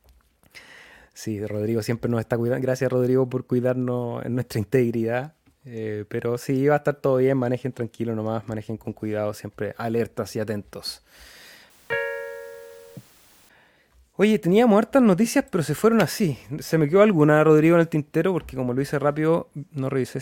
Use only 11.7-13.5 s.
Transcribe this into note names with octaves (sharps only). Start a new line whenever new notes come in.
A#4 C#5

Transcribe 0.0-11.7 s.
Sí, Rodrigo siempre nos está cuidando. Gracias, Rodrigo, por cuidarnos en nuestra integridad. Eh, pero sí, va a estar todo bien, manejen tranquilo nomás, manejen con cuidado, siempre alertas y atentos.